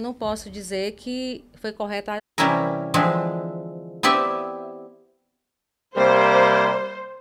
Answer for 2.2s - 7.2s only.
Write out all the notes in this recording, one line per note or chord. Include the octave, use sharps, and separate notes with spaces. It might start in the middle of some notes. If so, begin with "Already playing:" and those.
C3 E3 G3 C#4 E4 A#4
D3 E3 F3 G#3 C4
B3 C4 E4 G4 D5 E5
C3 G3 A#3 C5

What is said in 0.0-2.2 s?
não posso dizer que foi correta a